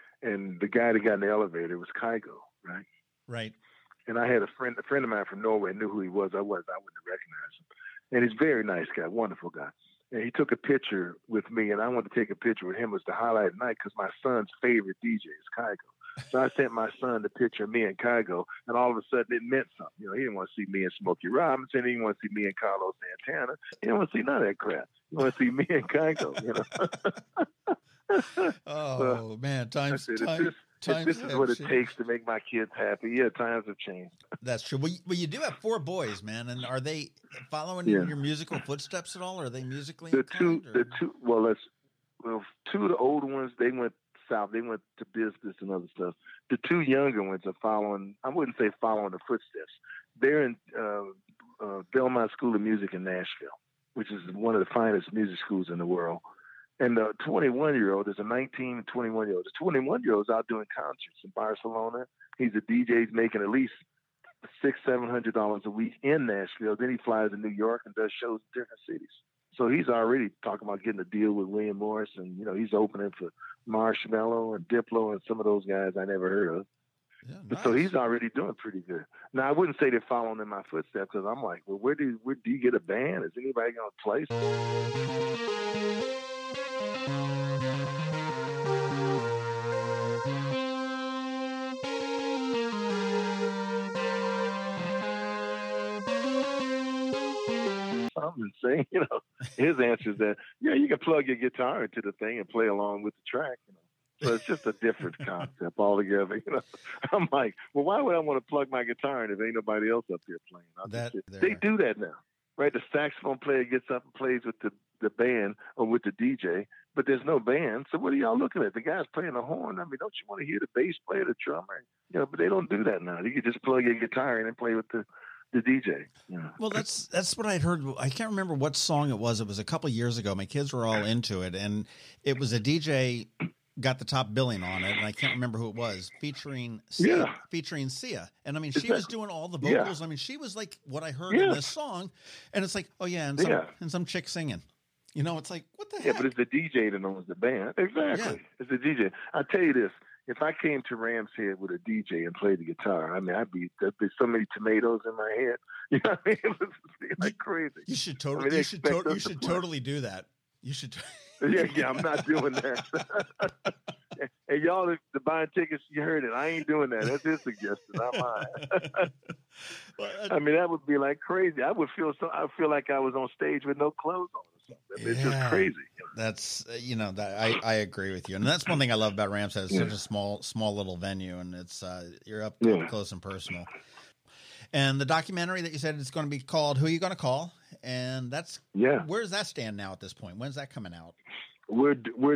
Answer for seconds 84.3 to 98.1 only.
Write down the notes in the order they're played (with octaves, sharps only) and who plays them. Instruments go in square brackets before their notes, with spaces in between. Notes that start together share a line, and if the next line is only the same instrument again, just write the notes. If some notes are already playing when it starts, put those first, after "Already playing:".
Already playing: [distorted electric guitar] A#2 [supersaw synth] A#4
[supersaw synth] G#4
[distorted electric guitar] C3 [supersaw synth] A#4
[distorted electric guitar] C3
C3
A#3
[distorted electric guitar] G#3 [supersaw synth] G#4
[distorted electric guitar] G#3
[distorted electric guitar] C4 [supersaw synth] C5
[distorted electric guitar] C#4 [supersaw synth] C5
[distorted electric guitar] C4
G#3
C4
[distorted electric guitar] C#3 [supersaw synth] C5
[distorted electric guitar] C3 [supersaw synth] C5
[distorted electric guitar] C#3
C#3
D#3
[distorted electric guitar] D#3 [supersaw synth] A#4
[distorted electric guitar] C3
C#3
[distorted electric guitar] C#3 [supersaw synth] G4
[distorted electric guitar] C#3
[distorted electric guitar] A#2 [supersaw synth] A#4
[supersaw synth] C5
[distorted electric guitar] C#3
C4
[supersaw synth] C5
[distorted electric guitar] C#4 [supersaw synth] A#4
[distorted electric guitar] C#4
C#4
C4
A#3
G#3
[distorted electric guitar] G3 [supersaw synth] G#4
[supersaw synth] A#4
[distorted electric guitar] G3 [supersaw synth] C5
[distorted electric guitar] F3
G3
G#3
[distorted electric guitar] A#3 [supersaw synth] C#5
[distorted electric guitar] C4
C#4
[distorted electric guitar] C4 [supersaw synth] C5
[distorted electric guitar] C#4 [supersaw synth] G#4
[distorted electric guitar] A#3
[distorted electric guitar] G3 [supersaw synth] G4
[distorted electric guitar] A#2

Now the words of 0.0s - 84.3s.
and the guy that got in the elevator was Kygo, right? Right. And I had a friend, a friend of mine from Norway knew who he was. I was, I wouldn't recognize him. And he's a very nice guy, wonderful guy and he took a picture with me, and I wanted to take a picture with him as the highlight of the night because my son's favorite DJ is Kygo. So I sent my son the picture of me and Kygo, and all of a sudden it meant something. You know, he didn't want to see me and Smokey Robinson. He didn't want to see me and Carlos Santana. He didn't want to see none of that crap. He wanted to see me and Kygo. You know. oh man, times said, time, times this is what it takes to make my kids happy. Yeah, times have changed. That's true. Well, you, well, you do have four boys, man, and are they following yeah. your musical footsteps at all? Are they musically? The two, or? the two. Well, let's. Well, two of the older ones they went south. They went to business and other stuff. The two younger ones are following. I wouldn't say following the footsteps. They're in uh, uh, Belmont School of Music in Nashville. Which is one of the finest music schools in the world. And the 21 year old is a 19 and 21 year old. The 21 year old is out doing concerts in Barcelona. He's a DJ, he's making at least six, seven hundred dollars a week in Nashville. Then he flies to New York and does shows in different cities. So he's already talking about getting a deal with William Morris, and you know he's opening for Marshmello and Diplo and some of those guys I never heard of. Yeah, nice. So he's already doing pretty good. Now I wouldn't say they're following in my footsteps because I'm like, well, where do where do you get a band? Is anybody going to play